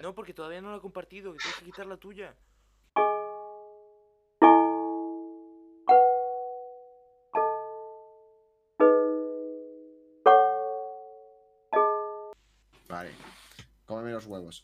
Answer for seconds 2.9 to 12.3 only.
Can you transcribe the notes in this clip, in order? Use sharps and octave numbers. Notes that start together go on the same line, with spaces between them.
G#4 D#5 G#5 C#6
E4 A4 D#5 G#5 C#6
B4 F#5 C#6
A4 D#5 A5 C#6
D#4 G#4 B4 D#5
A4 C#5 F#5 C#6
G#4 D#5 A5